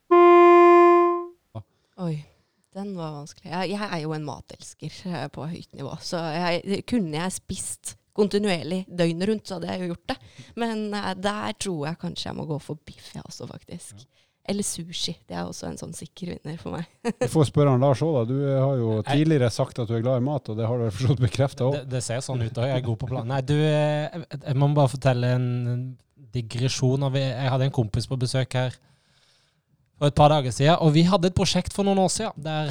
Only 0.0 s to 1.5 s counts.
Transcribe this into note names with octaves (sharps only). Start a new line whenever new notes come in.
F4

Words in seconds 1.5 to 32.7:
da? Oi, den var vanskelig. Jeg, jeg er jo en matelsker eh, på høyt nivå, så jeg, kunne jeg spist kontinuerlig døgnet rundt, så hadde jeg jo gjort det. Men uh, der tror jeg kanskje jeg må gå for biff, jeg også, faktisk. Eller sushi. Det er også en sånn sikker vinner for meg. Vi får spørre han Lars òg, da. Du har jo tidligere sagt at du er glad i mat, og det har du forstått bekrefta òg. Det, det ser sånn ut òg. Jeg er god på plan. Nei, du, eh, jeg må bare fortelle en digresjon. Jeg hadde en kompis på besøk her for et par dager siden, og vi hadde et prosjekt for noen år siden der